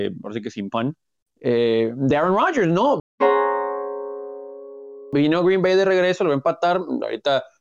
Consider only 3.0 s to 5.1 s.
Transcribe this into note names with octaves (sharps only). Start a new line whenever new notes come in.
C#4 G#4 C5 C#5 F#5 A#5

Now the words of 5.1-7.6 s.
Vino Green Bay de regreso, lo va a empatar, ahorita,